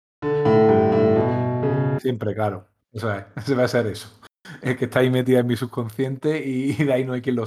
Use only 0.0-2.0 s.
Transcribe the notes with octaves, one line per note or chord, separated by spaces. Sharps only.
D3
A2
G2
A2
B2
C#3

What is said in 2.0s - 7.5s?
Siempre, claro. Sea, se va a ser eso. Es que está ahí metida en mi subconsciente y de ahí no hay quien lo